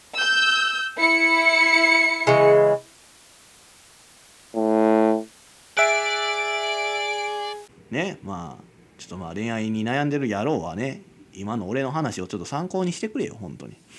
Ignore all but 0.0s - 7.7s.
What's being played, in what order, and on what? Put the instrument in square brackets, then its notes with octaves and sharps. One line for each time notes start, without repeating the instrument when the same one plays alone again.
[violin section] E6 G6
E4 C#7
[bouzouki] C#3 E3 G#3
[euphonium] A2
[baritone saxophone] G#4 [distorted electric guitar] D5 [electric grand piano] E5 F#6 [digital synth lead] D7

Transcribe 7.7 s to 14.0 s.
ねまあちょっとまあ恋愛に悩んでる野郎はね今の俺の話をちょっと参考にしてくれよ本当に。